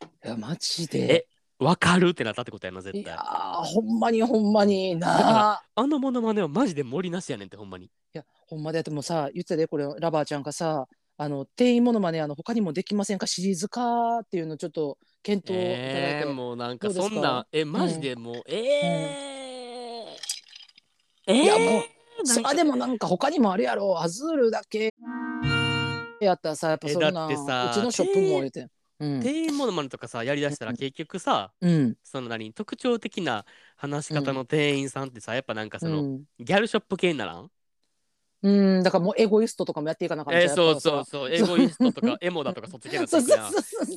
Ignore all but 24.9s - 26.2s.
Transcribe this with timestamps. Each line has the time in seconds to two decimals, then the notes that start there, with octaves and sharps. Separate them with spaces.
25.00 A#3 B3 D#4
25.42 G#2 C#3 C4 A#4 F6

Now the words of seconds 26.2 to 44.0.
やったらさやっぱそんなうちのショップも言うてうん、店員モノマネとかさ、やりだしたらうん。結局さ、うん。その何、特徴的な話し方の店員さんってさ、やっぱなんかその、うん。ギャルショップ系にならん？うん、だからもうエゴイストとかもやっていかなかったえー、そうそうそう、エゴイストとか エモだとかそっち系になっ